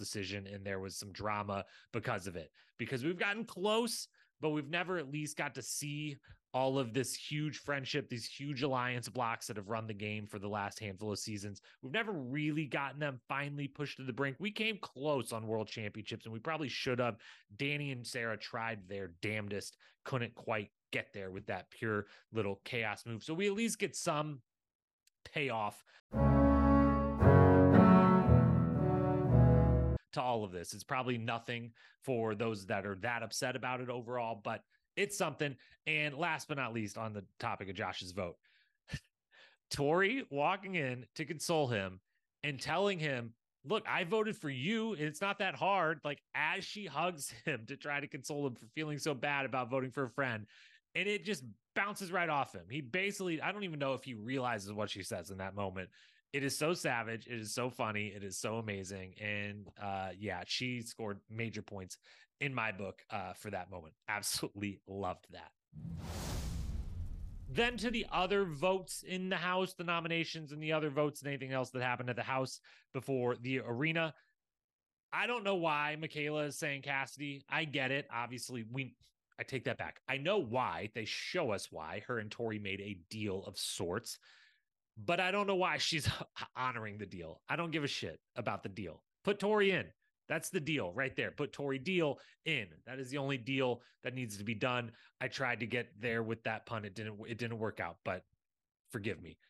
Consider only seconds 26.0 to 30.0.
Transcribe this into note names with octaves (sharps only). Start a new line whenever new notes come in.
C#2 C#3 A3 C#4
F#2 C#3
F#3 A3
E2 B2
D3 F#3
C#2 B2 E3 G#3